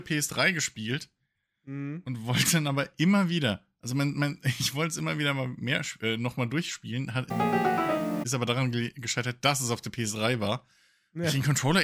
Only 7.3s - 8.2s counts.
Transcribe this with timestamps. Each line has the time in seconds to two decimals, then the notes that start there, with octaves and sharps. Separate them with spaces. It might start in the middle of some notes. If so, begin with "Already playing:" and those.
Already playing: A#2 F3 A3 G4
7.40 G#4
7.53 G4
7.65 F#4
7.78 E4
7.89 D3 F3 A3 D4 D#4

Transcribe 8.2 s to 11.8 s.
ist aber daran ge gescheitert, dass es auf der PS3 war. Ja. Ich den Controller